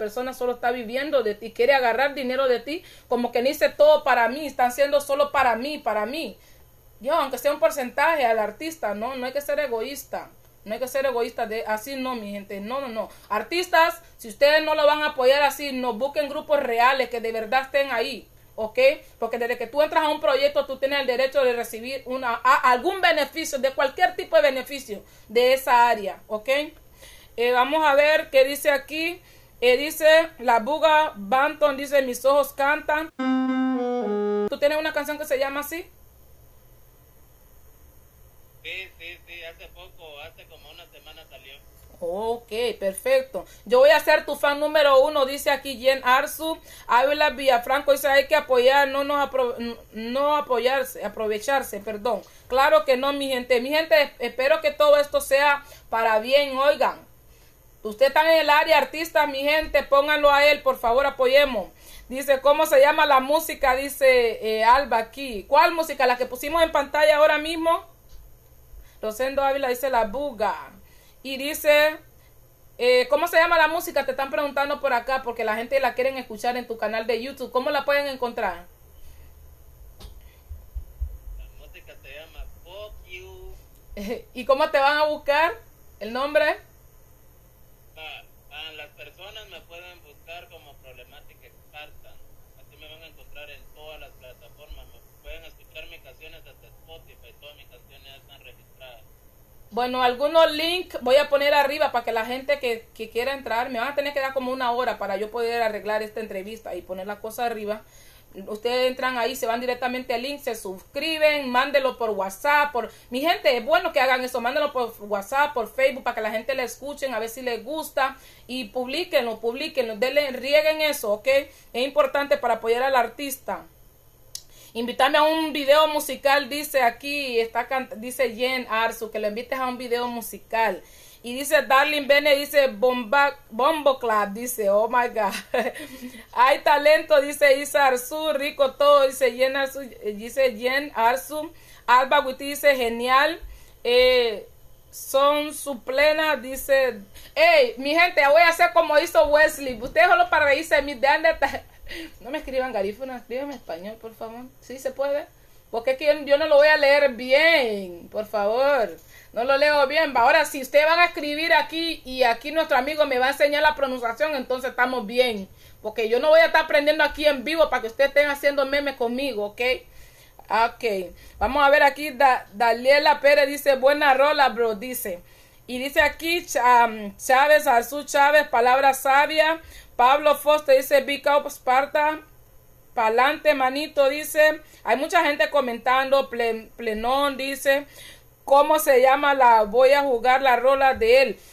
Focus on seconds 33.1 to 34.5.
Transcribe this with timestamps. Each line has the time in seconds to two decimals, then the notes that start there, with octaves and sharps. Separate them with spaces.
33.19 C4
33.48 C4
33.74 B3
34.02 G#3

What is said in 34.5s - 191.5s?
¿Tú tienes una canción que se llama así? Sí, sí, sí, hace poco, hace como. Ok, perfecto. Yo voy a ser tu fan número uno, dice aquí Jen Arzu. Ávila Villafranco dice hay que apoyar, no nos no apoyarse, aprovecharse, perdón. Claro que no, mi gente. Mi gente, espero que todo esto sea para bien, oigan. Usted está en el área artista, mi gente, pónganlo a él, por favor, apoyemos. Dice, ¿cómo se llama la música? Dice eh, Alba aquí. ¿Cuál música? La que pusimos en pantalla ahora mismo. Rosendo Ávila dice la buga. Y dice, eh, ¿cómo se llama la música? Te están preguntando por acá porque la gente la quieren escuchar en tu canal de YouTube. ¿Cómo la pueden encontrar? La música se llama Fuck You. ¿Y cómo te van a buscar? ¿El nombre? Pa- pa- las personas me pueden buscar como Problemática Spartan. Así me van a encontrar en todas las plataformas. Me pueden escuchar mis canciones hasta Spotify. Todas mis canciones ya están registradas. Bueno, algunos links voy a poner arriba para que la gente que, que quiera entrar, me van a tener que dar como una hora para yo poder arreglar esta entrevista y poner la cosa arriba. Ustedes entran ahí, se van directamente al link, se suscriben, mándenlo por WhatsApp, por mi gente, es bueno que hagan eso, mándenlo por WhatsApp, por Facebook para que la gente le escuchen, a ver si les gusta y publiquenlo, publiquenlo, denle, rieguen eso, ¿ok? Es importante para apoyar al artista. Invitarme a un video musical, dice aquí, está dice Jen Arzu, que lo invites a un video musical. Y dice Darling Bene, dice Bomba, Bombo Club, dice, oh my God. Hay talento, dice Isa Arzu, rico todo, dice Jen Arzu, eh, dice Jen Arzu. Alba Witty dice, genial. Eh, son su plena, dice, hey, mi gente, voy a hacer como hizo Wesley. Ustedes solo para reírse de mí, No me escriban garífuna, escríbanme en español, por favor. ¿Sí se puede? Porque es que yo no lo voy a leer bien, por favor. No lo leo bien. Ahora, si ustedes van a escribir aquí y aquí nuestro amigo me va a enseñar la pronunciación, entonces estamos bien. Porque yo no voy a estar aprendiendo aquí en vivo para que ustedes estén haciendo memes conmigo, ¿ok? Ok, vamos a ver aquí, Da- Daliela Pérez dice, buena rola, bro, dice. Y dice aquí um, Chávez, Azul Chávez, palabra sabia. Pablo Foster dice, Big Up Sparta. Pa'lante, manito, dice. Hay mucha gente comentando. Plen- Plenón dice. ¿Cómo se llama la voy a jugar la rola de él?